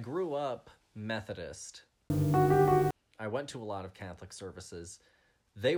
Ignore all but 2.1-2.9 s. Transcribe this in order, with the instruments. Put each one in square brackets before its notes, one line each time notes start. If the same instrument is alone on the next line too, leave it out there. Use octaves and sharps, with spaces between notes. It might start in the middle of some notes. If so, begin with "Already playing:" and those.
Already playing: [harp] G#1 G2 D3
[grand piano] F#4
G4
F#4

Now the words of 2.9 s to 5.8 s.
I went to a lot of Catholic services. They